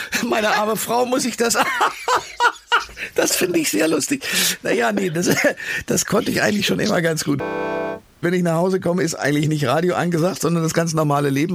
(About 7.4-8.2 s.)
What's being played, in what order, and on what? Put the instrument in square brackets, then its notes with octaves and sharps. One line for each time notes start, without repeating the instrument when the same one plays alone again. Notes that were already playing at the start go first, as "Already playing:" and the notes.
Already playing: [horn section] G2 E3 A3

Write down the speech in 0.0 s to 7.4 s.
meine arme Frau muss ich das. Das finde ich sehr lustig. Naja, nee, das, das konnte ich eigentlich schon immer ganz gut.